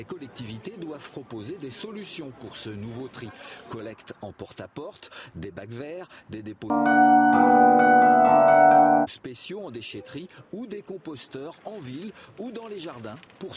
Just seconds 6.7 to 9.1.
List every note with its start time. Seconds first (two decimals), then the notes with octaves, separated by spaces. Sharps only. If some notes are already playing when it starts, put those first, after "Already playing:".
Already playing: D3 A#3
6.86 F#5
7.33 A#2 G3 B3
7.79 F#5
8.02 E5
8.24 D3 A#3 E5
8.48 F#5
8.71 G5